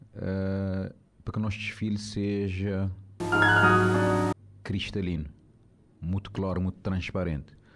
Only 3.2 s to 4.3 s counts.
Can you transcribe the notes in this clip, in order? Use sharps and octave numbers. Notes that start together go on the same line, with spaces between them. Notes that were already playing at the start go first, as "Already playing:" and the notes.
Already playing: G#2 F3
G#2 F6
G#6
F#6
F6
F#3 D#6
D4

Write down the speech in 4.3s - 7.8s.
cristalino, muito claro, muito transparente.